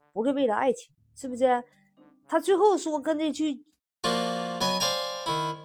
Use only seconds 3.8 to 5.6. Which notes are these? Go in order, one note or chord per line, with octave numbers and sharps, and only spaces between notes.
F3 A#3 D4 F4 F#4
F#3 B3 D#5 G#5 D#6
C5 D5 F5 G5 G#5 A#5
D#3 E4